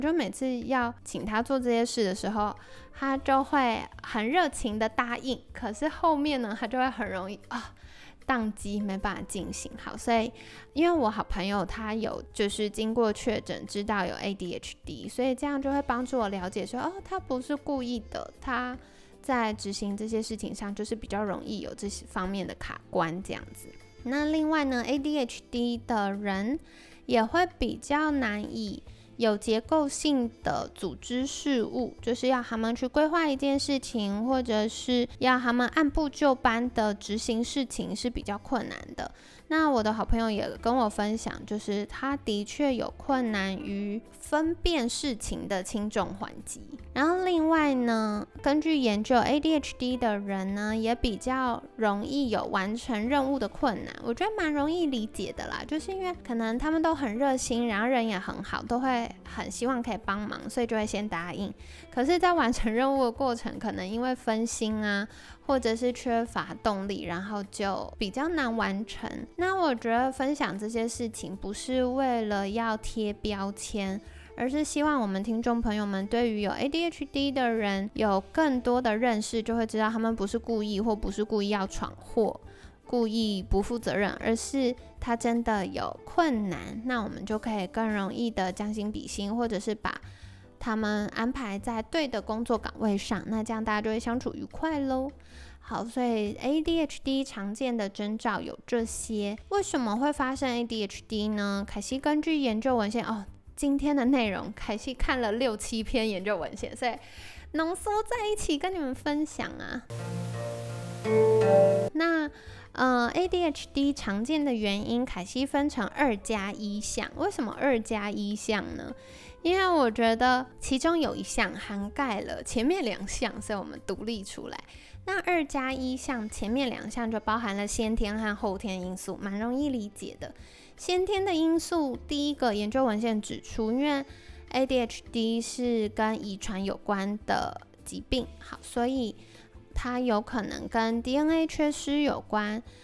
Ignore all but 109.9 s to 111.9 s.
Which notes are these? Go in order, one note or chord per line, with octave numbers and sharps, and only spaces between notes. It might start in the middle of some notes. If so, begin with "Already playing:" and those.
Already playing: A#2
F3
A#2
F3
A#2 A3
F3 G3